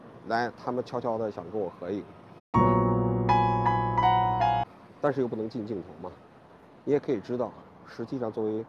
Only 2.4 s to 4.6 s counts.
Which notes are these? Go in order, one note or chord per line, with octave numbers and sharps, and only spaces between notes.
A#1 A#2 F#3 B3 A#5 C#6
G#5 B5
G#5 B5
B5
F#5 A#5
F5 G#5